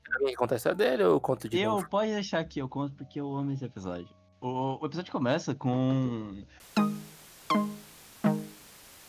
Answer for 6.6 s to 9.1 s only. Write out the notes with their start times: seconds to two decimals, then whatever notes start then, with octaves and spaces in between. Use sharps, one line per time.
6.77 D#3 G#3 D#6
7.50 D#3 G#3 C6
8.24 D#3 G#3